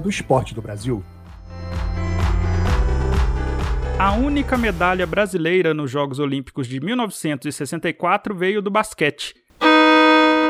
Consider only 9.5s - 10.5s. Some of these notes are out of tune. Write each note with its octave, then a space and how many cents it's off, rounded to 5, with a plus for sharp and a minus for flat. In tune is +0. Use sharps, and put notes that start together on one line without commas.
D#4 +0 B4 +0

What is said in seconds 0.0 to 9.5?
do esporte do Brasil. A única medalha brasileira nos Jogos Olímpicos de 1964 veio do basquete.